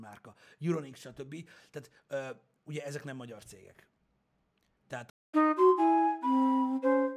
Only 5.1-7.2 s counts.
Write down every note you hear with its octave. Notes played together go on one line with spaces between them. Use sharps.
D#4
F#4 C6
E4 G#5
C4 B5
C#4 C5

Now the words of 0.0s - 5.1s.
márka, Euronix, stb. Tehát ugye ezek nem magyar cégek. Tehát